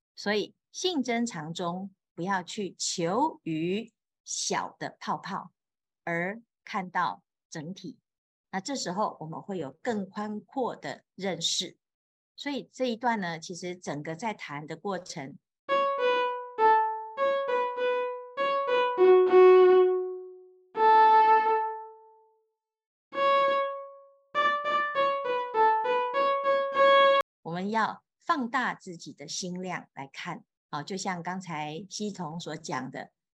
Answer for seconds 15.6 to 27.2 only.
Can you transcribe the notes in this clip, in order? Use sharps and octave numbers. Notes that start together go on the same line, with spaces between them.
C#5
B4
A4
C#5
B4
B4
C#5
B4
F#4
F#4
A4
C#5
D5
D5
C#5
B4
A4
B4
C#5
C#5
C#5